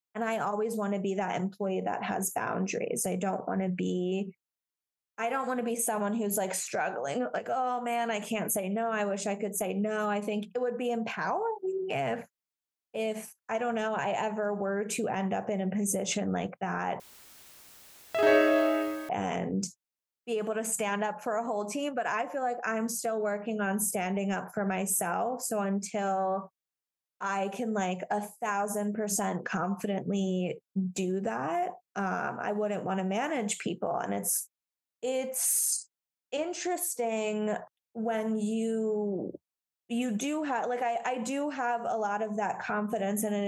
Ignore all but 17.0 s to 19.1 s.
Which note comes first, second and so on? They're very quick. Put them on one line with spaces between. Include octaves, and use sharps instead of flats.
E5 G#4 D#4 C#5